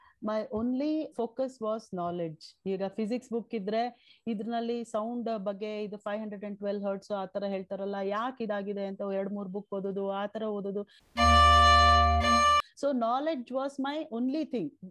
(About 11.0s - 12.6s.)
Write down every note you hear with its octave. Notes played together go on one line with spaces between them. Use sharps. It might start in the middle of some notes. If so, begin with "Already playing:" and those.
D#2 D5 F5
D5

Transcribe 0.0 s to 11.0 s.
my only focus was knowledge ಈಗ ಫಿಸಿಕ್ಸ್ ಬುಕ್ ಇದ್ರೆ ಇದ್ರಲ್ಲಿ ಸೌಂಡ್ ಬಗ್ಗೆ ಇದು five hundred and twelve hertz ಆ ತರ ಹೇಳ್ತಾರಲ್ಲ ಯಾಕೆ ಇದಾಗಿದೆ ಅಂತ ಎರಡ್ ಮೂರ್ ಬುಕ್ ಓದೋದು ಆ ತರ ಓದೋದು.